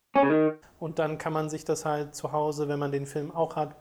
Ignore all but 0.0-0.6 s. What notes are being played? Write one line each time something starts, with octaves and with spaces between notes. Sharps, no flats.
C#4
C#3
D#3